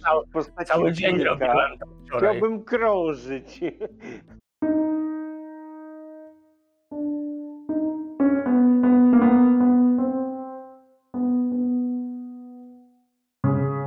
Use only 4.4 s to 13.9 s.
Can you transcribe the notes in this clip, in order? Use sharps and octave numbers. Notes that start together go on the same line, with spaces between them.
D#4
D4
D#4
C#4
B3
B3
A#3
B3
B3
C4
B3
B3
C#3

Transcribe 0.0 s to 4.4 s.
cały- Cały dzień robiłem to. Chciałbym krążyć.